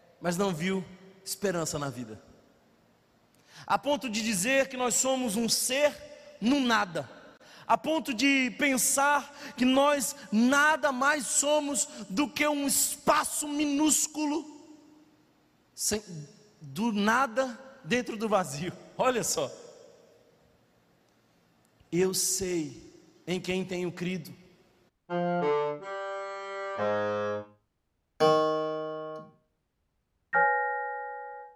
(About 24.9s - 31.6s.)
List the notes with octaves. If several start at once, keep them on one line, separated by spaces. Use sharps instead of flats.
F3
D3
G3
G#2
D#3
B4 C#5 G#5 F6 G6 A#6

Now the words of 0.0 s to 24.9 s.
mas não viu esperança na vida. A ponto de dizer que nós somos um ser no nada, a ponto de pensar que nós nada mais somos do que um espaço minúsculo, sem, do nada dentro do vazio. Olha só, eu sei em quem tenho crido